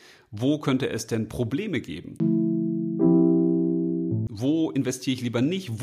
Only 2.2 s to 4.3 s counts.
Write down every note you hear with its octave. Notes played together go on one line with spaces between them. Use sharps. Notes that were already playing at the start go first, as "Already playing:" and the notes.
Already playing: D3 F3 A3 E4
F3 C4 E4 G4
A2